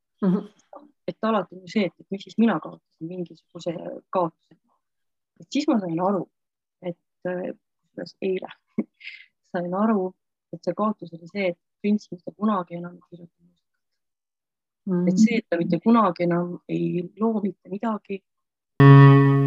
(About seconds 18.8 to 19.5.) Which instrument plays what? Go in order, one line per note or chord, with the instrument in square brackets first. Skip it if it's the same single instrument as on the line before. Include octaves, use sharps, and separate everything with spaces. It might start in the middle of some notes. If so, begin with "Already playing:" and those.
Already playing: [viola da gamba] C#3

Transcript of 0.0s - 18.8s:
mm. -hmm et alati on see, et, miks siis mina kaotasin mingisuguse kaotuse. et siis ma sain aru, et kusjuures eile sain aru, et see kaotus oli see, et prints mitte kunagi enam ei kirjuta muusikat mm.. et see, et ta mitte kunagi enam ei loo mitte midagi.